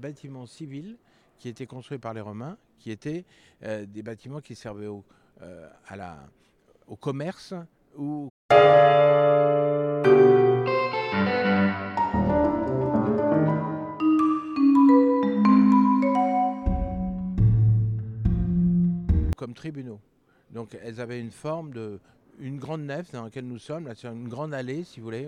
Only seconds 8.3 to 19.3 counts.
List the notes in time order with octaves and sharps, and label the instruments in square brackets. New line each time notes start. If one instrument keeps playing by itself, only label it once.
[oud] D3 [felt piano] G#4 D5 F5
[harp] B2 G4 G6
[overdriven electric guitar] C5
A4
G2
B3
G2
[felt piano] A#5
D#1
D4
E4
C3
D4
A2
G#4
D4
D#3
B5
[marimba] D#4
D6
C#4
B5
B4
G#3
C4
B5
C#5
F#5
[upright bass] F#3
A2
F3
D#2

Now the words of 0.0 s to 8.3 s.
bâtiments civils qui étaient construits par les Romains, qui étaient euh, des bâtiments qui servaient au, euh, au commerce ou